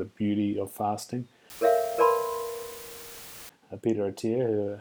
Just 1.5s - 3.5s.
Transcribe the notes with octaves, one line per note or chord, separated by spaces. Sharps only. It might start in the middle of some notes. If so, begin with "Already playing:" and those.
A4 A#4 C#5 E5 F5
A#4 B4 D5 A5 B5 C6